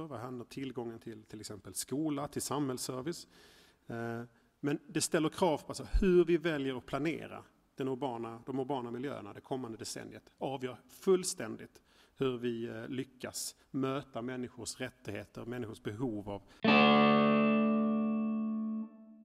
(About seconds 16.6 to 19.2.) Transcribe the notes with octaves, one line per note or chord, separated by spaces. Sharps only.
A3 D4